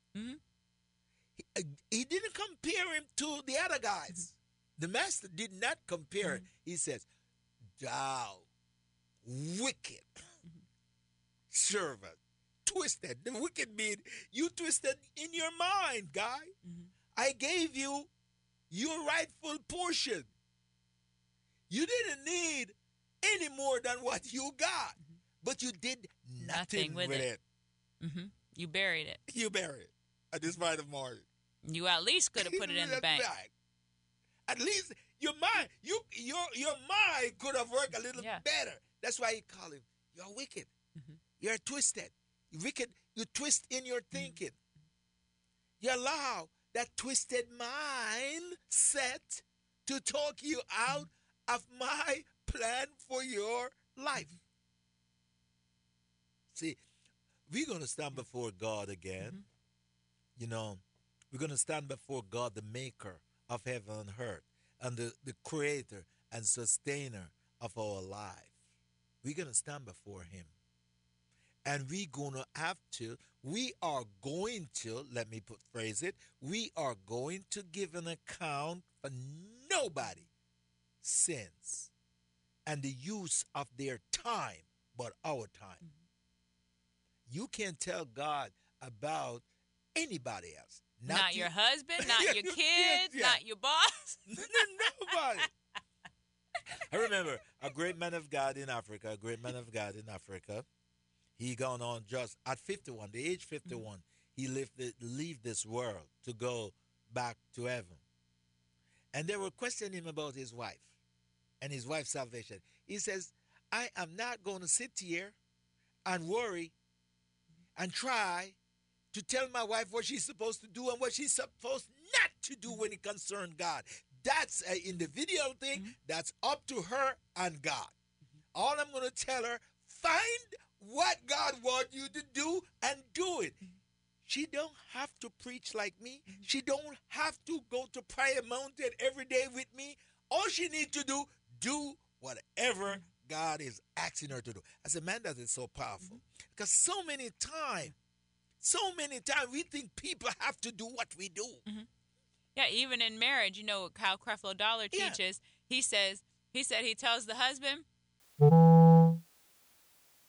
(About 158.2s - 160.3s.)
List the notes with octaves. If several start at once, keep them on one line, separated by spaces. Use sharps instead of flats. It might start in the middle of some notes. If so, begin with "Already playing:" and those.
D3
E3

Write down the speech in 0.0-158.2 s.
Mm-hmm. He, uh, he, didn't compare him to the other guys. Mm-hmm. The master did not compare. Mm-hmm. He says, "Thou wicked servant, twisted. The wicked mean you twisted in your mind, guy. Mm-hmm. I gave you your rightful portion. You didn't need any more than what you got, mm-hmm. but you did nothing, nothing with, with, it. it. Mm-hmm. You buried it. You buried it at this point of margin. You at least could have put it in the bank. Back. At least your mind, you your your mind could have worked a little yeah. better. That's why you call him. You're wicked. Mm-hmm. You're twisted. Wicked. You twist in your mm-hmm. thinking. You allow that twisted mindset to talk you out of my plan for your life. See, we're going to stand before God again. Mm-hmm. You know, we're going to stand before God, the maker of heaven and earth, and the, the creator and sustainer of our life. We're going to stand before Him. And we're going to have to, we are going to, let me put phrase it, we are going to give an account for nobody sins and the use of their time, but our time. Mm-hmm. You can't tell God about anybody else. Not, not your husband, not your kids, yeah. not your boss. Nobody. I remember a great man of God in Africa, a great man of God in Africa. He gone on just at 51, the age 51, mm-hmm. he left the, leave this world to go back to heaven. And they were questioning him about his wife and his wife's salvation. He says, I am not going to sit here and worry and try to tell my wife what she's supposed to do and what she's supposed not to do when it concerns God. That's an individual thing. Mm-hmm. That's up to her and God. All I'm going to tell her, find what God wants you to do and do it. She don't have to preach like me. Mm-hmm. She don't have to go to prayer mountain every day with me. All she needs to do, do whatever mm-hmm. God is asking her to do. As a man, that is so powerful. Mm-hmm. Because so many times, so many times we think people have to do what we do. Yeah, even in marriage, you know how Creflo Dollar Yeah. teaches. He says he said he tells the husband,